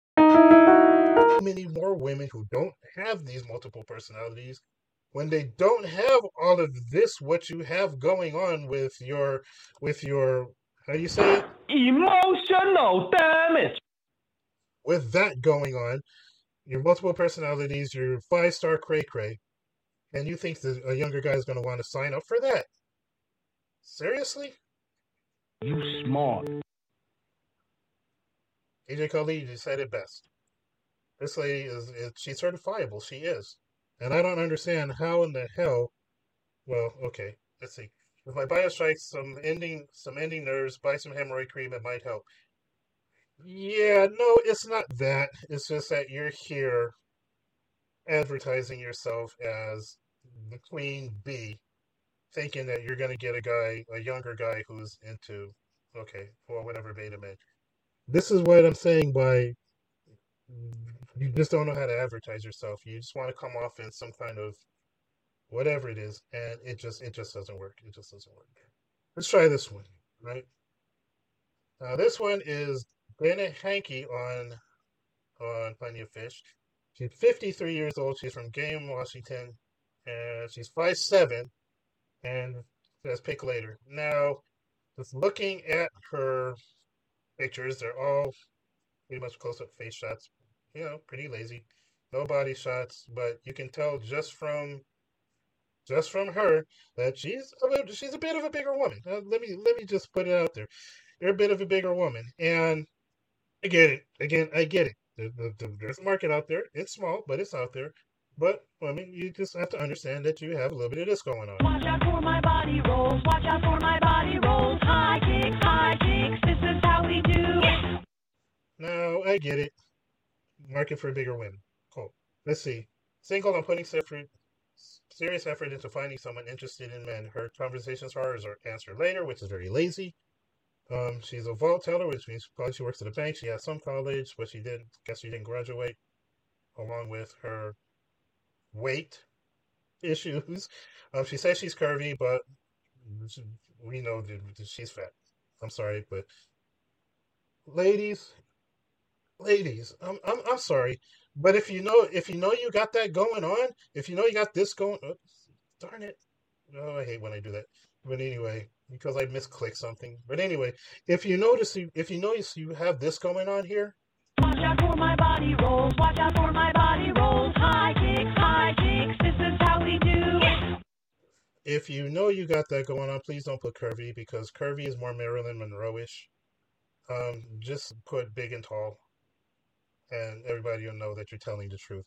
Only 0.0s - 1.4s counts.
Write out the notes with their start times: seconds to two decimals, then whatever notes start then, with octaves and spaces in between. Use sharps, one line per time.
0.17 D#4
0.34 E4
0.51 E4
0.67 F#4
1.16 A#4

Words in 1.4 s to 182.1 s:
many more women who don't have these multiple personalities when they don't have all of this what you have going on with your with your how do you say it Emotional damage. with that going on your multiple personalities your five star cray cray and you think that a younger guy is going to want to sign up for that seriously You smart. DJ Khaled, you said it best. This lady is, is she's certifiable. She is. And I don't understand how in the hell well, okay, let's see. If my bio strikes some ending some ending nerves, buy some hemorrhoid cream, it might help. Yeah, no, it's not that. It's just that you're here advertising yourself as the queen bee, thinking that you're gonna get a guy, a younger guy who's into okay, well whatever beta man. This is what I'm saying by you just don't know how to advertise yourself. You just want to come off in some kind of whatever it is, and it just it just doesn't work. It just doesn't work. Let's try this one, right? Uh, this one is Bennett Hankey on on Plenty of Fish. She's 53 years old. She's from Game, Washington, and she's 5'7", and says pick later. Now, just looking at her pictures, they're all pretty much close-up face shots. You know, pretty lazy, no body shots, but you can tell just from just from her that she's a she's a bit of a bigger woman. Uh, let me let me just put it out there. You're a bit of a bigger woman, and I get it. Again, I get it. There- there- there- There's a market out there. It's small, but it's out there. But I mean, you just have to understand that you have a little bit of this going on. Watch out for my body rolls. Watch out for my body rolls. High kicks, high kicks. This is how we do. Yeah. No, I get it. Market for a bigger win. Cool. Let's see. Single and putting effort, serious effort into finding someone interested in men. Her conversations are answered later, which is very lazy. Um, she's a vault teller, which means probably she works at a bank. She has some college, but she didn't. Guess she didn't graduate. Along with her weight issues. Um, she says she's curvy, but we know that she's fat. I'm sorry, but ladies, ladies, I'm, I'm I'm sorry, but if you know if you know you got that going on, if you know you got this going, oh, darn it, oh I hate when I do that. But anyway, because I misclick something. But anyway, if you notice, you- if you notice you have this going on here, Watch out for my body rolls. Watch out for my body rolls. High kicks, high kicks. This is how we do. if you know you got that going on, please don't put curvy because curvy is more Marilyn Monroe-ish. Um, just put big and tall, and everybody will know that you're telling the truth.